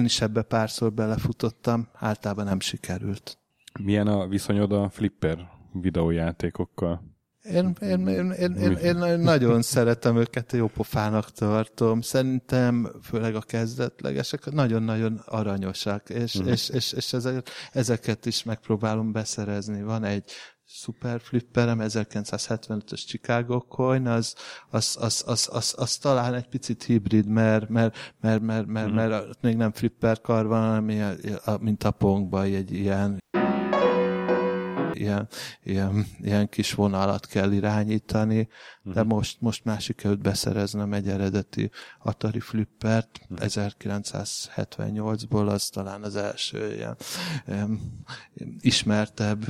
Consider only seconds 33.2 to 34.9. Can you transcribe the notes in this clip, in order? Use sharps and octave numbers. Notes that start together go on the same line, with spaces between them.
C#2 B2 F#3
C#5
F#2 F#3 B4
F#2 F#3 B4
C#3 E3